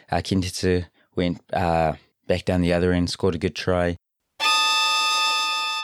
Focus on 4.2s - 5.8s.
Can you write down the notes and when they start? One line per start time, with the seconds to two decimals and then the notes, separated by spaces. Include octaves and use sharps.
4.40 A5 D#6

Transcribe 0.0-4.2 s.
uh, Kintetsu went uh, back down the other end, scored a good try,